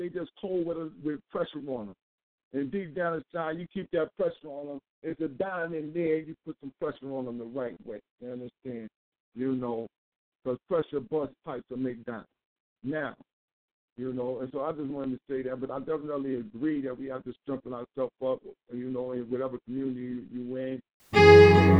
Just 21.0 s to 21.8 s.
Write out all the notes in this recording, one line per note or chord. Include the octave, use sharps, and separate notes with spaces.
F#2 E3 G#4